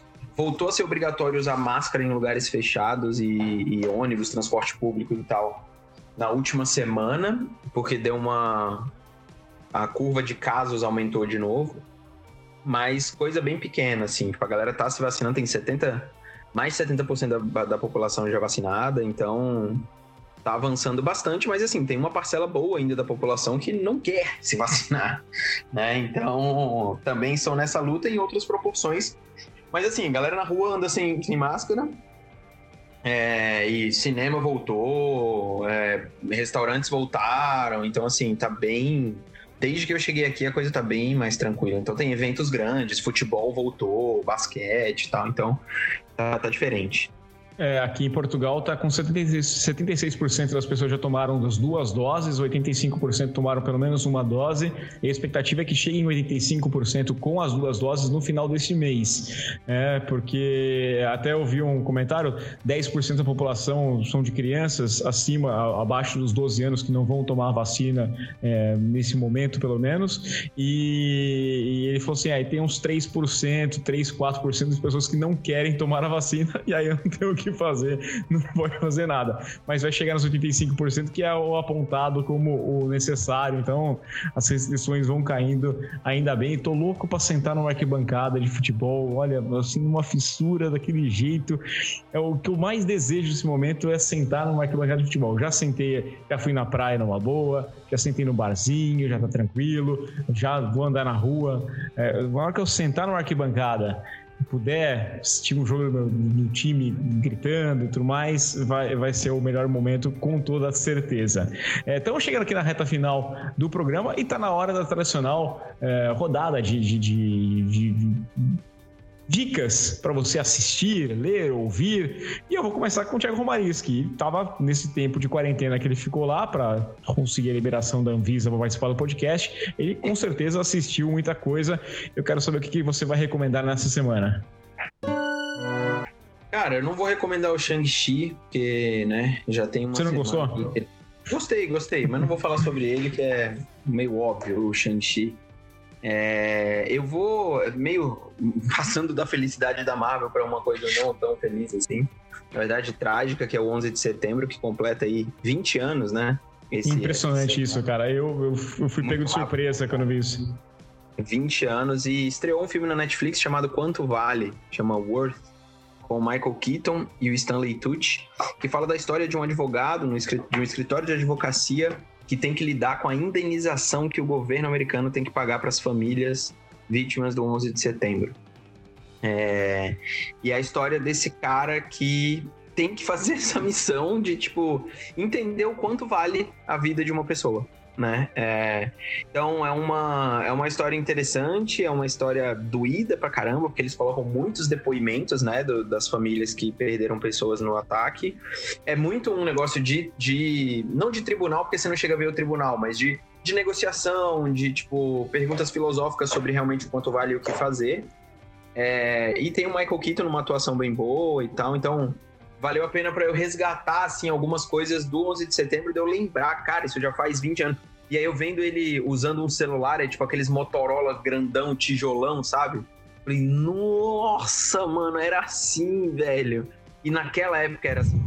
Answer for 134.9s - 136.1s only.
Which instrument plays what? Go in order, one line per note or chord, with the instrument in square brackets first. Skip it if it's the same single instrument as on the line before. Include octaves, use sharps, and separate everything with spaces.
[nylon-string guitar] D4 C#5 [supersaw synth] F#6
[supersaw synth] B2 D3 B4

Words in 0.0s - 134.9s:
voltou a ser obrigatório usar máscara em lugares fechados e, e ônibus, transporte público e tal na última semana, porque deu uma. A curva de casos aumentou de novo. Mas coisa bem pequena, assim. Tipo, a galera tá se vacinando, tem 70. Mais de 70% da, da população já vacinada, então tá avançando bastante, mas assim, tem uma parcela boa ainda da população que não quer se vacinar, né? Então, também são nessa luta em outras proporções. Mas assim, a galera na rua anda sem, sem máscara, é, e cinema voltou, é, restaurantes voltaram, então assim, tá bem. Desde que eu cheguei aqui, a coisa tá bem mais tranquila. Então tem eventos grandes, futebol voltou, basquete e tal, então tá, tá diferente. É, aqui em Portugal está com 76%, 76% das pessoas já tomaram as duas doses, 85% tomaram pelo menos uma dose, e a expectativa é que chegue em 85% com as duas doses no final deste mês. É, porque até eu vi um comentário: 10% da população são de crianças acima, abaixo dos 12 anos que não vão tomar a vacina é, nesse momento, pelo menos. E, e ele falou assim: aí ah, tem uns 3%, 3, 4% das pessoas que não querem tomar a vacina, e aí eu não tenho o que fazer, não pode fazer nada. Mas vai chegar nos 85%, que é o apontado como o necessário. Então, as restrições vão caindo ainda bem. Tô louco para sentar numa arquibancada de futebol, olha, assim, uma fissura daquele jeito. É o que eu mais desejo nesse momento é sentar numa arquibancada de futebol. Já sentei, já fui na praia numa boa, já sentei no barzinho, já tá tranquilo, já vou andar na rua. É, na hora que eu sentar numa arquibancada puder assistir um jogo do, do, time gritando e tudo mais, vai, vai ser o melhor momento, com toda certeza. É, estamos chegando aqui na reta final do programa e está na hora da tradicional é, rodada de, de, de, de dicas para você assistir, ler, ouvir. E eu vou começar com o Thiago Romariz, que estava nesse tempo de quarentena que ele ficou lá para conseguir a liberação da Anvisa para participar do podcast. Ele com certeza assistiu muita coisa. Eu quero saber o que você vai recomendar nessa semana.